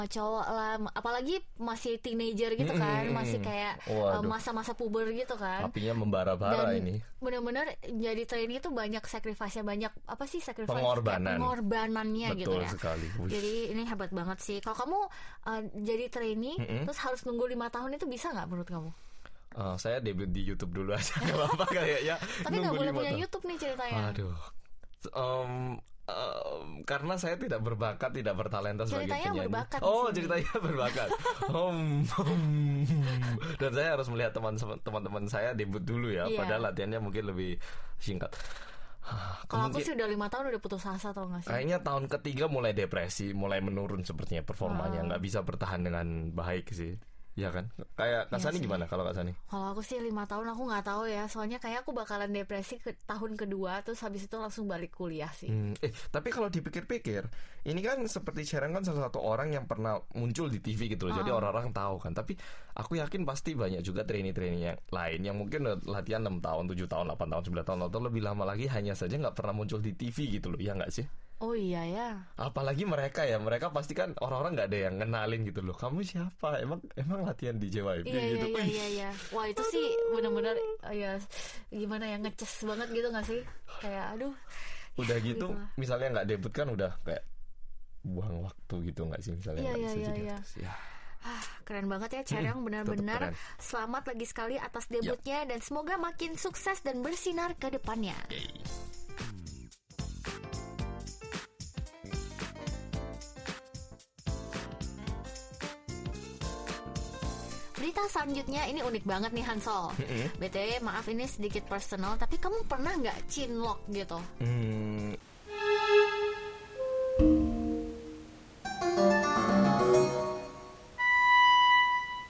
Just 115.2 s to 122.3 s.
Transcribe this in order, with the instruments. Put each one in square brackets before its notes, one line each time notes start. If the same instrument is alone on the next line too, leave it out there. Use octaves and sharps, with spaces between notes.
[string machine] G#4 G#5 A5 E6
[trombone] C5
[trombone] A#3 [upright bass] D#4
[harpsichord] G5
F4
G3
A5
D4
A2
C2
C#3
B2
D#4
[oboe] B5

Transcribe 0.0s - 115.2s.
cowok lah apalagi masih teenager gitu kan masih kayak eh, Waduh. masa-masa puber gitu kan Apinya membara-bara dan ini. benar-benar jadi trainee itu banyak sacrifice-nya banyak apa sih sacrifice Pengorbanan. pengorbanannya gitu Betul ya sekali. Jadi ini hebat banget sih kalau kamu uh, jadi trainee terus harus nunggu lima tahun itu bisa nggak menurut kamu Eh, saya debut di YouTube dulu aja nggak apa-apa kayak ya. tapi nggak boleh punya tahun. YouTube nih ceritanya Aduh. Um, um, karena saya tidak berbakat, tidak bertalenta sebagai Ceritanya penyanyi. berbakat oh, ceritanya berbakat. Um, um. Dan saya harus melihat teman teman-teman saya debut dulu ya. Iya. Padahal latihannya mungkin lebih singkat. Kalau aku sih udah lima tahun udah putus asa tau gak sih? Kayaknya tahun ketiga mulai depresi, mulai menurun sepertinya performanya, nggak bisa bertahan dengan baik sih. Ya kan? Kayak Kak Iya Sani sih. gimana kalau Kak Sani? Kalau aku sih lima tahun aku nggak tahu ya, soalnya kayak aku bakalan depresi ke tahun kedua, terus habis itu langsung balik kuliah sih. Hmm, eh, tapi kalau dipikir-pikir, ini kan seperti Sharon kan salah satu orang yang pernah muncul di TV gitu loh. Jadi Ah. orang-orang tahu kan. Tapi aku yakin pasti banyak juga trainee-trainee yang lain yang mungkin udah latihan 6 tahun, 7 tahun, 8 tahun, 9 tahun atau lebih lama lagi hanya saja nggak pernah muncul di TV gitu loh. Ya nggak sih? Oh iya ya. Apalagi mereka ya, mereka pasti kan orang-orang nggak ada yang kenalin gitu loh. Kamu siapa? Emang emang latihan di JYP Iya iya gitu. iya iya iya. Wah itu sih bener-bener eh, ya gimana ya ngeces banget gitu gak sih? Kayak aduh. Udah gitu, lah. misalnya nggak debut kan udah kayak buang waktu gitu nggak sih misalnya Iya, nggak iya, bisa iya, jadi iya. Ya. Ah, keren banget ya Cereong tetep benar-benar selamat lagi sekali atas debutnya dan semoga makin sukses dan bersinar ke depannya. Berita selanjutnya ini unik banget nih Hansol. BTW maaf ini sedikit personal tapi kamu pernah nggak cinlok gitu? Hmm,